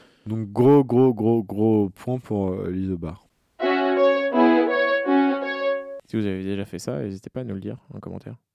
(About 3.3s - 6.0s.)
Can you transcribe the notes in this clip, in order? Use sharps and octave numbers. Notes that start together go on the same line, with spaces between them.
C#4 F#4 E5
C#5
B3 E4 G#4
C#5
C#4 F#4
C#5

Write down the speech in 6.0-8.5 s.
Si vous avez déjà fait ça, n'hésitez pas à nous le dire en commentaire.